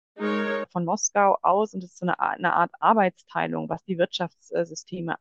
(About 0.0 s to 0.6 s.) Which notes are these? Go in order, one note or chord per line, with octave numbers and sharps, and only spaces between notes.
G#3 D#4 A#4 C#5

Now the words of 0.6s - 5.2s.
von Moskau aus und es ist so eine, eine Art Arbeitsteilung, was die Wirtschaftssysteme